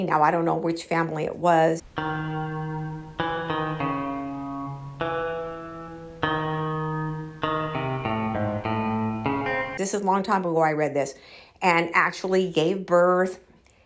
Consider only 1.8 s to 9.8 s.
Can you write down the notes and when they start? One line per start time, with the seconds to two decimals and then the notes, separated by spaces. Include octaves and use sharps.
1.98 D#3
3.20 E3
3.50 D#3
3.80 C#3
5.01 E3
6.23 D#3
7.43 D#3
7.75 C3
8.05 A2
8.35 G#2
8.65 A2
9.26 C#3
9.46 C4